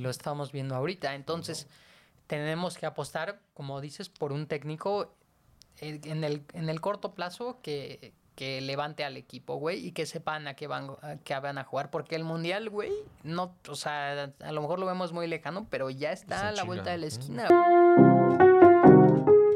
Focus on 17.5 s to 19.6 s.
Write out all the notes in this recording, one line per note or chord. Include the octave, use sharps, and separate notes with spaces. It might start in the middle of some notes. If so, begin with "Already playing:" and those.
Already playing: F4
C3 E3 G3
F#4
F4
C3 D#3 G3 F#4
G#4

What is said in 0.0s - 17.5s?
lo estamos viendo ahorita. Entonces, tenemos que apostar, como dices, por un técnico eh, en el, en el corto plazo que, que levante al equipo, güey, y que sepan a qué van, a qué van a jugar. Porque el mundial, güey, no, o sea, a lo mejor lo vemos muy lejano, pero ya está a la vuelta de la esquina,